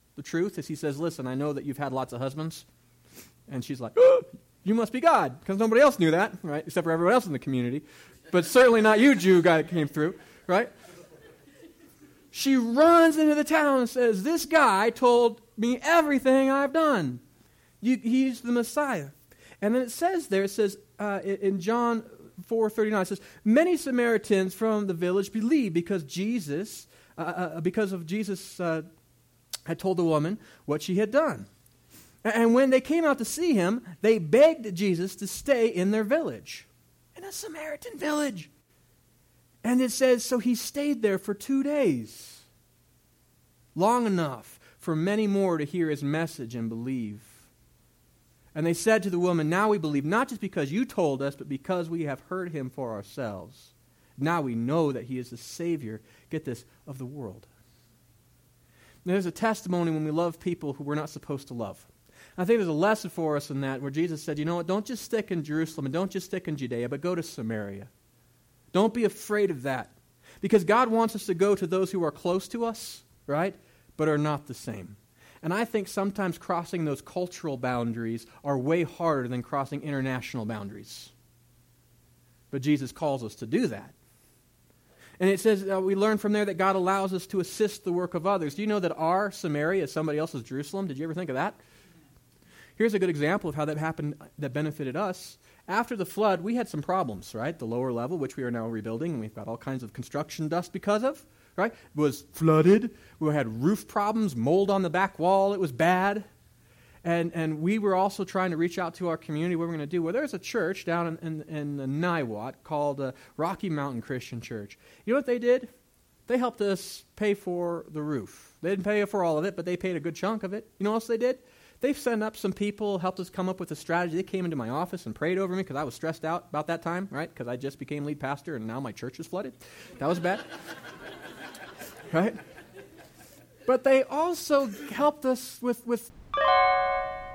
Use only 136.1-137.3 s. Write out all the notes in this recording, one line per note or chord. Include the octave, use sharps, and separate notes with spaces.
C#5 D#5 F#5 C6 D6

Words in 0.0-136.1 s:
the truth. As he says, Listen, I know that you've had lots of husbands. And she's like, oh, You must be God, because nobody else knew that, right? Except for everyone else in the community. But certainly not you, Jew guy that came through, right? She runs into the town and says, This guy told me everything I've done. You, he's the Messiah. And then it says there, it says uh, in John 4.39, it says, Many Samaritans from the village believed because Jesus, uh, uh, uh because of Jesus uh, had told the woman what she had done. And when they came out to see him, they begged Jesus to stay in their village, in a Samaritan village. And it says, so he stayed there for two days, long enough for many more to hear his message and believe. And they said to the woman, Now we believe, not just because you told us, but because we have heard him for ourselves. Now we know that he is the Savior, get this, of the world. There's a testimony when we love people who we're not supposed to love. I think there's a lesson for us in that where Jesus said, you know what, don't just stick in Jerusalem and don't just stick in Judea, but go to Samaria. Don't be afraid of that. Because God wants us to go to those who are close to us, right, but are not the same. And I think sometimes crossing those cultural boundaries are way harder than crossing international boundaries. But Jesus calls us to do that. And it says uh, we learn from there that God allows us to assist the work of others. Do you know that our Samaria is somebody else's Jerusalem? Did you ever think of that? Here's a good example of how that happened that benefited us. After the flood, we had some problems, right? The lower level, which we are now rebuilding, and we've got all kinds of construction dust because of, right? Was flooded. We had roof problems, mold on the back wall. It was bad. And, and we were also trying to reach out to our community. What we're going to do? Well, there's a church down in, in, in Niwot called uh, Rocky Mountain Christian Church. You know what they did? They helped us pay for the roof. They didn't pay for all of it, but they paid a good chunk of it. You know what else they did? They sent up some people, helped us come up with a strategy. They came into my office and prayed over me because I was stressed out about that time, right? Because I just became lead pastor and now my church is flooded. That was bad. Right? But they also helped us with, with